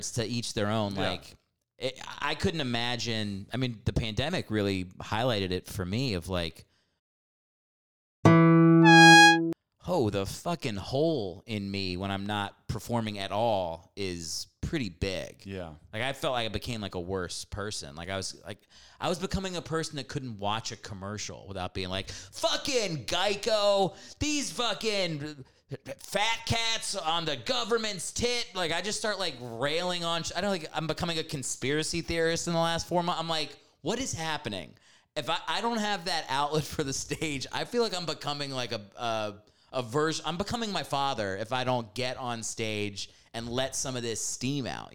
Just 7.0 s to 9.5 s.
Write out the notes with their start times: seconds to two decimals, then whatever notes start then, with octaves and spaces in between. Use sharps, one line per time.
8.25 E3
8.85 G#5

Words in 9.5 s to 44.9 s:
oh, the fucking hole in me when I'm not performing at all is pretty big. Yeah. Like I felt like I became like a worse person. Like I was like I was becoming a person that couldn't watch a commercial without being like, fucking Geico, these fucking fat cats on the government's tit. Like I just start like railing on I don't like I'm becoming a conspiracy theorist in the last four months. I'm like, what is happening? If I, I don't have that outlet for the stage, I feel like I'm becoming like a a, a version. I'm becoming my father if I don't get on stage and let some of this steam out.